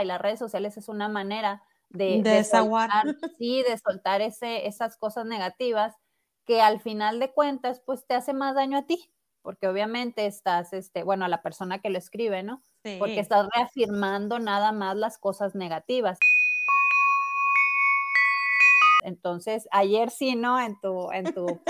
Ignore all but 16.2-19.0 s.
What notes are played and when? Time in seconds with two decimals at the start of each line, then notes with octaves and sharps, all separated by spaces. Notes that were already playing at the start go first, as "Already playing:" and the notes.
16.22 D#7
16.68 C#6
16.91 D#7
17.56 C#7
18.15 B6
18.60 D#7
18.82 D#6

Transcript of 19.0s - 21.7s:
Entonces, ayer sí, ¿no? En tu, en tu,